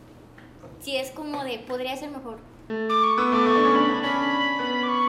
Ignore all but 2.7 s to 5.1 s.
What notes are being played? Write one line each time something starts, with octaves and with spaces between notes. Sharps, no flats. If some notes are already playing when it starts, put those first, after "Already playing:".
Already playing: A3
D6
C#6
B3 E6
A3 D6
A3 C#6
D4
C#4
D4 B5
D4
C#4 B5
B3
D6
C#6